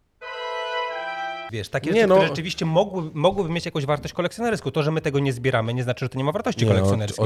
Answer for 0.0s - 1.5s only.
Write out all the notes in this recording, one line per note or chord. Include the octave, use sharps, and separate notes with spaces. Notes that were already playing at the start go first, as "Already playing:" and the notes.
A4 B4 C5 E5 B5
F3 E4 E5 G5